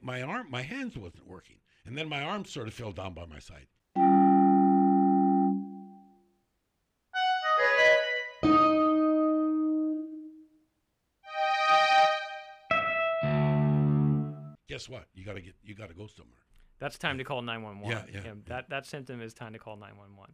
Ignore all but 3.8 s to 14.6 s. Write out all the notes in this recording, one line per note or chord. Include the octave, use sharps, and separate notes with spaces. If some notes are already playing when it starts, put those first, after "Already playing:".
G3 C#4 F4 G5
F#5
D#5
G#4 B4 C#5
D#5 B5
D#4 D#5
D#5 G5
E5
D2